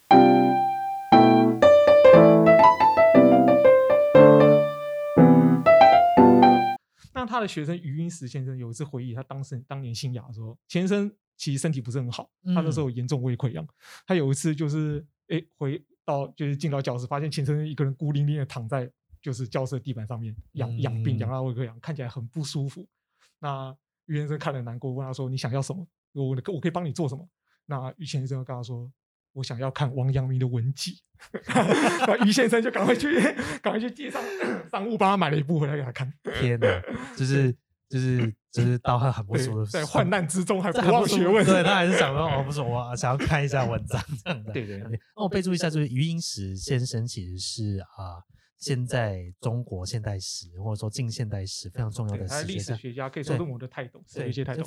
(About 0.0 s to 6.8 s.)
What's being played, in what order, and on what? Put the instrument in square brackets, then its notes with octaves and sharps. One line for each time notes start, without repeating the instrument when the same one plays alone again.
[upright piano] C3 G3 D4 F4 G5
B2 A3 E4 G5
D5
D5
C5
E3 A3 E4 D5
E5
A5
B5
A5
E5
C3 G3 B3 E4 D5
F5
D5
C5
D5
D3 A3 D4 C5
D5
C3 E3 B3
E5
G5
F5
B2 G3 B3 F4 A5
G5